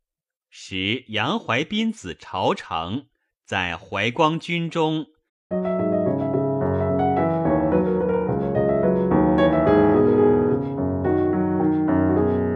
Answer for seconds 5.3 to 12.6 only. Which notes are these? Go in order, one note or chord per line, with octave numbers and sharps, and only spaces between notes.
F#3 D#5
E5
G#2 E5
D#5
C#3 C#5
E5
C#3 E5
F#2
E5
F#2
F#5
E3 E5
D#2 C#5
F#3 B4
A#4
F#3 B4
A#4
B4
C#2 A#4
C#5
C#2 D#5
E5
F#3 B4
D#2
E3 C#5
E5
G#2 G#4
B2 G#4
A#4
E2 G#4
C#3
F#2
D#3 F#4
F#3
D#3
F#2
F#4
B2 G#4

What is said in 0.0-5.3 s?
时杨怀宾子朝成在怀光军中